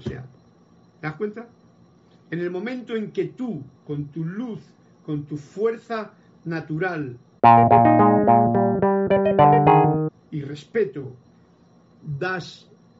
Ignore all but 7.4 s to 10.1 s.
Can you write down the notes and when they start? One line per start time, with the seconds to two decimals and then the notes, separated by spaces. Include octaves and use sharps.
7.44 A#2
7.57 A#4
7.71 A#2 G#4
7.85 D#4
7.99 G#3
8.27 A#2
8.55 G3
8.82 G3
9.10 G3 D5
9.25 D#5
9.39 D3 D5
9.53 A#4
9.67 D#3 G#4